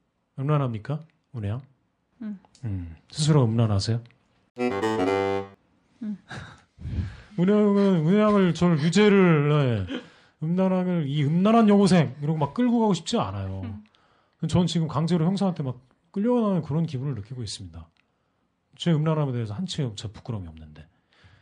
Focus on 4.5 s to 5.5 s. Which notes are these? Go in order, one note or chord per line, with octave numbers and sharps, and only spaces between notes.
B2
G2
A2
F#2
G2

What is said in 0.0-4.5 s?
음란합니까? 운혜양? 응. 음, 스스로 음란하세요?